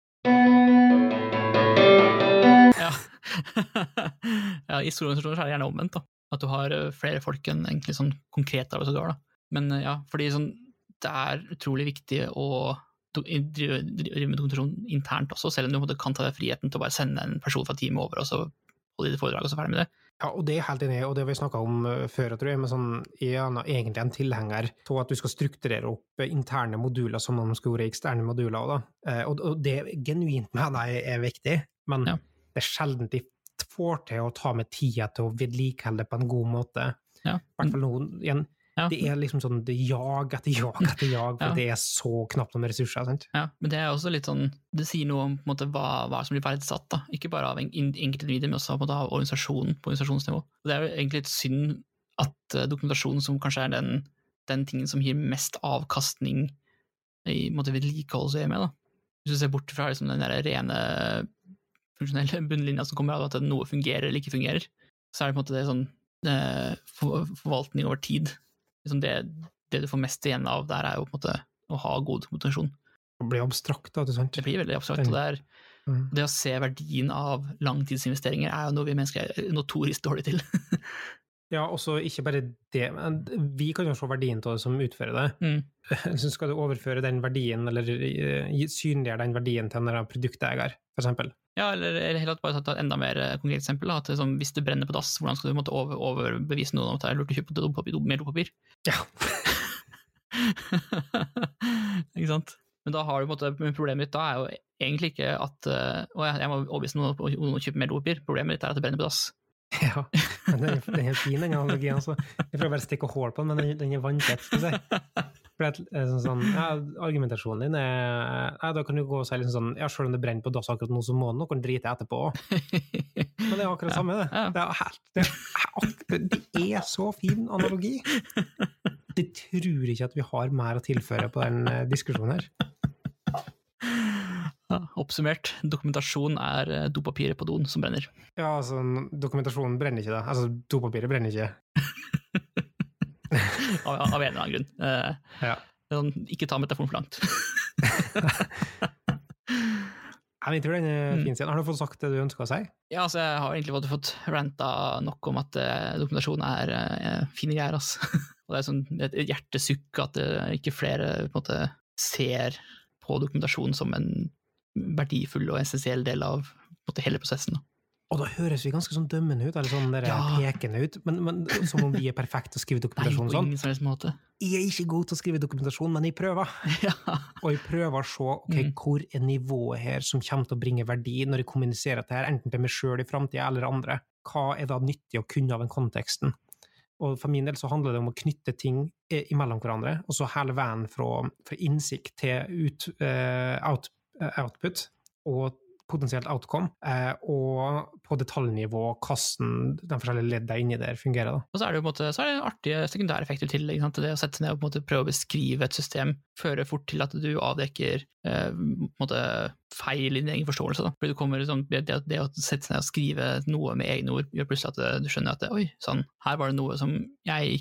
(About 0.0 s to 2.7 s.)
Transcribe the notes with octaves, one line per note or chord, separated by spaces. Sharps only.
B3
B3
B3
A2
A2
A2
A2
G3
A2
G3
B3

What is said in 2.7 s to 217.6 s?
Ja, ja I store organisasjoner er det gjerne omvendt. da. At du har eh, flere folk enn egentlig sånn konkrete arbeidsoppgaver. Men eh, ja, fordi sånn, det er utrolig viktig å drive, driver med dokumentasjon internt også, selv om du kan ta deg friheten til å bare sende en person fra teamet over og så holde ditt foredrag og så ferdig med det. Ja, og det er helt enig og det har vi snakka om eh, før, tror jeg, men sånn, jeg er egentlig en tilhenger av at du skal strukturere opp interne moduler som om de skulle vært eksterne moduler òg, da. Eh, og, og det genuint mener jeg er viktig, men ja. det er sjelden de får til å ta med tida til å vedlikeholde det på en god måte. Ja. I hvert fall nå, igjen, Ja. Det er liksom sånn det er jag etter jag etter jag, for Ja. det er så knapt om ressurser. sant? Ja, men det er også litt sånn, det sier noe om måte, hva, hva som blir verdsatt. da. Ikke bare av en- in- enkeltindivider, men også måte, av organisasjonen på organisasjonsnivå. Og Det er jo egentlig litt synd at uh, dokumentasjon, som kanskje er den, den tingen som gir mest avkastning i måte, med, da. hvis du ser bort fra liksom, den der rene funksjonelle bunnlinja som kommer av at noe fungerer eller ikke fungerer, så er det på en måte det sånn uh, for, forvaltning over tid. Liksom det, det du får mest igjen av der, er jo på en måte å ha god dokumentasjon. Det blir abstrakt, da. ikke sant? Det blir veldig abstrakt. og det, er, Mm. det å se verdien av langtidsinvesteringer er jo noe vi mennesker er notorisk dårlige til. Ja, også ikke bare det, men vi kan jo se verdien av det som utfører det. Mm. Så skal du overføre den verdien, eller eh, synliggjøre den verdien til en produkteier, eksempel. Ja, eller, eller helt bare ta et enda mer eh, konkret eksempel. At sånn, hvis det brenner på dass, hvordan skal du måtte over, overbevise noen om at det er lurt å kjøpe dopapir, mer dopapir? Ja. ikke sant? Men da har du på en måte, problemet ditt da er jo egentlig ikke at eh, å, jeg må overbevise noen om å kjøpe mer dopapir. Problemet ditt er at det brenner på dass. Ja, den er, den er fin, den analogien. Altså. Jeg prøver bare å stikke hull på den, men den, er vanntett. skal si. Eh, sånn, sånn, ja, argumentasjonen din er ja, Da kan du gå og si liksom sånn Ja, selv om det brenner på dass akkurat nå, så må noen drite etterpå. Men det er akkurat det samme, det. Det er, helt, det, er, det er så fin analogi. Jeg tror ikke at vi har mer å tilføre på den eh, diskusjonen her. Ja, oppsummert, dokumentasjon er eh, dopapiret på doen som brenner. Ja, altså, dokumentasjonen brenner ikke, da. Altså, dopapiret brenner ikke. Av, av en eller annen grunn. Eh, Ja. sånn, ikke ta metaforen for langt. Jeg tror den er Mm. fin. siden. Har du fått sagt det du ønsker å si? Ja, altså, jeg har egentlig fått, fått ranta nok om at eh, dokumentasjon er eh, fine greier. Altså. Og det er sånn et, et hjertesukk at eh, ikke flere på en måte, ser på dokumentasjon som en verdifull og essensiell del av måte, hele prosessen. Da. Og da høres vi ganske sånn dømmende ut, eller sånn der Ja. pekende ut, men, men som om vi er perfekte til å skrive Nei, dokumentasjon på sånn. ingen sånn. måte. Jeg er ikke god til å skrive dokumentasjon, men jeg prøver. ja. Og jeg prøver å se ok, Mm. hvor er nivået her som kommer til å bringe verdi når jeg kommuniserer dette her, enten til meg sjøl i framtida eller andre. Hva er da nyttig å kunne av den konteksten? Og for min del så handler det om å knytte ting eh, imellom hverandre, og så hele veien fra, fra innsikt til ut, uh, out, eh, output og potensielt outcome, eh, og på detaljnivå hvordan de forskjellige leddene inni der fungerer. Da. Og så er det jo på en måte, det artige sekundæreffekter til ikke sant? det å sette seg ned og på en måte prøve å beskrive et system, fører fort til at du avdekker eh, måte feil i din egen forståelse. Da. Du kommer, liksom, det, det å sette seg ned og skrive noe med egne ord, gjør plutselig at du skjønner at det, oi, sånn, her var det noe som jeg